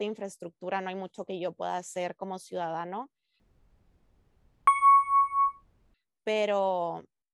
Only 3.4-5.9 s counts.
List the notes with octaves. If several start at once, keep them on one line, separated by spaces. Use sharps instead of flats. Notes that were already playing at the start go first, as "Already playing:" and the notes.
C#6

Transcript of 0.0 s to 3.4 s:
de infraestructura no hay mucho que yo pueda hacer como ciudadano,